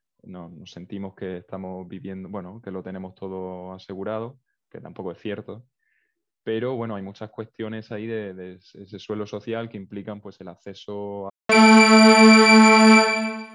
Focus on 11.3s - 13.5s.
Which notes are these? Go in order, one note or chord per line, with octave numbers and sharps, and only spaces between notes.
A3 D7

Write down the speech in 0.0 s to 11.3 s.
nos, sentimos que estamos viviendo, bueno, que lo tenemos todo asegurado, que tampoco es cierto, pero bueno, hay muchas cuestiones ahí de, ese suelo social que implican pues el acceso